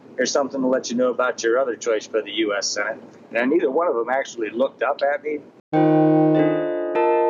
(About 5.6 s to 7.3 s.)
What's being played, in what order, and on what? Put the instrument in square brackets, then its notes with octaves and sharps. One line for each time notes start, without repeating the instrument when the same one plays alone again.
[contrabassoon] D#3 [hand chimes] F4 C5 G5
[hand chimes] D4 F4 A4 C5 D#5
F4 A#4 D#5 A5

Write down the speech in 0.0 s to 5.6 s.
"Here's something to let you know about your other choice for the U.S. Senate." And neither one of them actually looked up at me